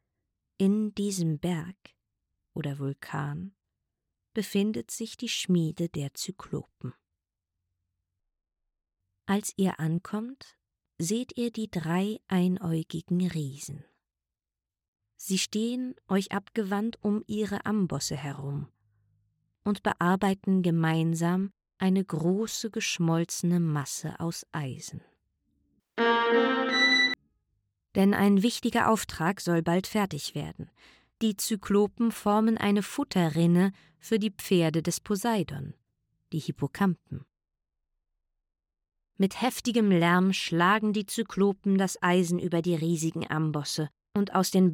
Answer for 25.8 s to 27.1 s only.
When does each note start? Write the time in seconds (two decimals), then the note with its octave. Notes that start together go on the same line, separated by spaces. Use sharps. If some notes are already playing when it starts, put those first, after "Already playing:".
25.98 A#3
26.35 C4
26.71 B6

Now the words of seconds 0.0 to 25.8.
In diesem Berg oder Vulkan befindet sich die Schmiede der Zyklopen. Als ihr ankommt, seht ihr die drei einäugigen Riesen. Sie stehen euch abgewandt um ihre Ambosse herum und bearbeiten gemeinsam eine große geschmolzene Masse aus Eisen.